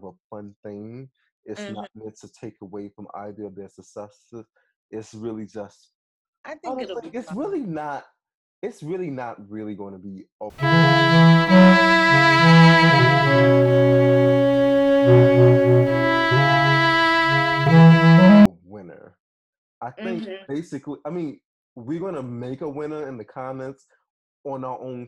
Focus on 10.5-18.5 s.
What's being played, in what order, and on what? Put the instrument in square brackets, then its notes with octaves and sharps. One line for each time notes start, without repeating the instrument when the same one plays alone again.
[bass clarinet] C#3 [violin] E4
[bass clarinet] E3
C#3
E3
[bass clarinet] F#3 [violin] E4
[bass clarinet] C#3
E3
E3
C#3
B2
C#3
[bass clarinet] B2 [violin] C#4
[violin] C#4
[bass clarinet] B2
B2
B2
[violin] E4
[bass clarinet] B2
C#3
C#3
C#3
[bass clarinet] E3 [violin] E4
[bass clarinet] E3
F#3
G#3